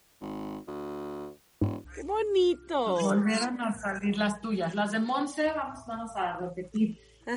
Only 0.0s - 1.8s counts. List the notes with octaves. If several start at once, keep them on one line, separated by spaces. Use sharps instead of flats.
G#1
D2
E1 G#2